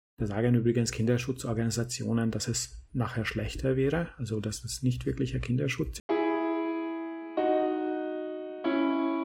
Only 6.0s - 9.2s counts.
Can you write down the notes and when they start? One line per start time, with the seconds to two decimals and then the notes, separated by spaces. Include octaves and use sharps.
6.09 E4 G#4
7.37 D#4 F#4
8.64 C#4 E4